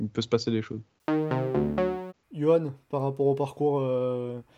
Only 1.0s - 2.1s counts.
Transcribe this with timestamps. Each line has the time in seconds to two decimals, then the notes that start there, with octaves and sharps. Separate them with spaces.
1.08 D#3
1.31 C3
1.55 D2
1.78 F#3